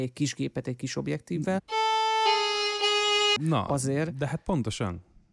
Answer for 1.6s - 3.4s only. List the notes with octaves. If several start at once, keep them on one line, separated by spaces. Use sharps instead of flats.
A4
G#4
G#4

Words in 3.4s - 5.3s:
Na, azért, De hát pontosan.